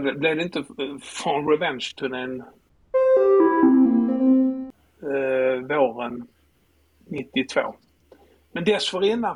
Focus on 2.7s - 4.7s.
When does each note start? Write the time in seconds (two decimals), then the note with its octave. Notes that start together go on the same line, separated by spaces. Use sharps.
2.94 C5
3.17 G4
3.40 E4
3.63 C4
3.85 A#3
4.08 C4
4.20 C4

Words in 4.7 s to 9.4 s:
eh, våren 92. Men dessförinnan